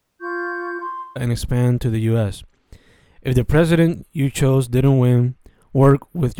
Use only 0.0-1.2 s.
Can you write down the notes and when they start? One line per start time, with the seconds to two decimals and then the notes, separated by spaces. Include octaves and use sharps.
0.21 F4 C#6 G6
0.81 C6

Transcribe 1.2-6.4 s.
and expand to the US. If the president you chose didn't win, work with